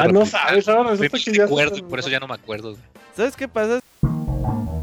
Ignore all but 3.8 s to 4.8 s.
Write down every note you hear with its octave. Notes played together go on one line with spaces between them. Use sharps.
D#3 F3 A#3
F1 A#1 D#3
G#2 A#3 D4
D#2 E3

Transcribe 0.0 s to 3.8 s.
Ah, no sabes, ahora resulta Me que ya acuerdo, y por eso ya no me acuerdo. ¿Sabes qué pasa?